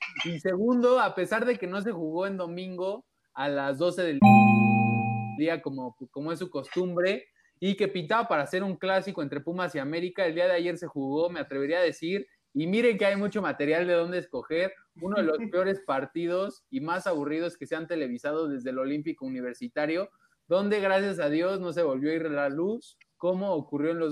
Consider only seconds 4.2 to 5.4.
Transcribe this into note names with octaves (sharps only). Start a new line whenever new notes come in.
A#2 G#3 G5 D#7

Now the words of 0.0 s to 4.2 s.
Y segundo, a pesar de que no se jugó en domingo a las 12 del